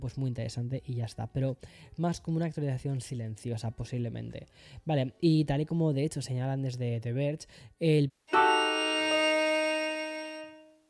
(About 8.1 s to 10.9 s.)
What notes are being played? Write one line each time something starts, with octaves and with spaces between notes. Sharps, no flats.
D#4 F#4 G4 A4 D6 E6 F#6 F7
D#5